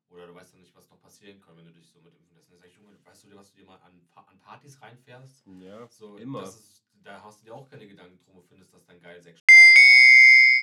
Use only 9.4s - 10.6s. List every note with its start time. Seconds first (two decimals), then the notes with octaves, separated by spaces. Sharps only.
9.49 C7
9.76 C#7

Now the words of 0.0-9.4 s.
Oder du weißt doch nicht, was noch passieren kann, wenn du dich so mit impfen lässt. Dann sag ich, Junge, weißt du dir, was du dir mal an, an Partys reinfährst? Ja, So, immer. Ist, da hast du dir auch keine Gedanken drum und findest das dann geil sechs